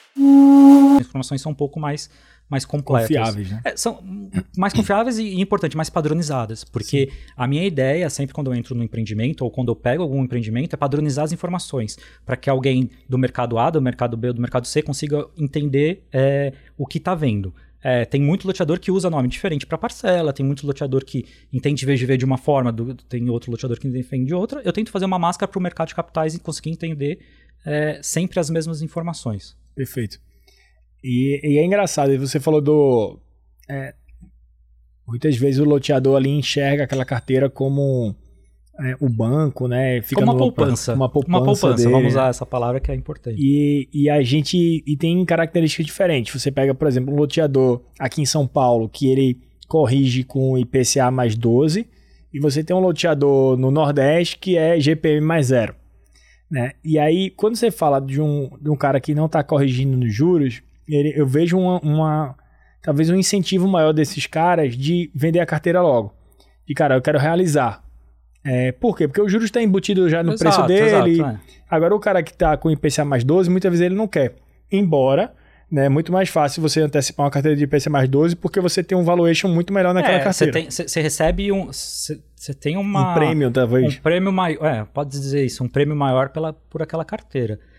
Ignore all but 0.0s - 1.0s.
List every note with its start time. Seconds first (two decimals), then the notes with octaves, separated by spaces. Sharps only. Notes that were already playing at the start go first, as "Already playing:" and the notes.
0.17 C#4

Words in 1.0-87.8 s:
As informações são um pouco mais, mais completas. Confiáveis, né? É, são mais confiáveis e, e, importante, mais padronizadas. Porque Sim. a minha ideia, sempre quando eu entro no empreendimento ou quando eu pego algum empreendimento, é padronizar as informações. Para que alguém do mercado A, do mercado B ou do mercado C consiga entender é, o que está vendo. É, tem muito loteador que usa nome diferente para parcela, tem muito loteador que entende VGV de uma forma, do, tem outro loteador que entende de outra. Eu tento fazer uma máscara para o mercado de capitais e conseguir entender é, sempre as mesmas informações. Perfeito. E, e é engraçado, você falou do. É, muitas vezes o loteador ali enxerga aquela carteira como é, o banco, né? Fica uma poupança. Uma poupança. Uma poupança, vamos usar essa palavra que é importante. E, e a gente e tem características diferentes. Você pega, por exemplo, um loteador aqui em São Paulo que ele corrige com IPCA mais 12 e você tem um loteador no Nordeste que é GPM mais zero. Né? E aí, quando você fala de um, de um cara que não está corrigindo nos juros, ele, eu vejo uma, uma, talvez um incentivo maior desses caras de vender a carteira logo. E, cara, eu quero realizar. É, por quê? Porque o juros está embutido já no exato, preço dele. Exato, é. Agora, o cara que está com IPCA mais 12, muitas vezes ele não quer. Embora, né, é muito mais fácil você antecipar uma carteira de IPCA mais 12 porque você tem um valuation muito melhor naquela é, carteira. Você recebe um. Você tem uma. Um prêmio, talvez. Um prêmio maior. É, pode dizer isso, um prêmio maior pela, por aquela carteira.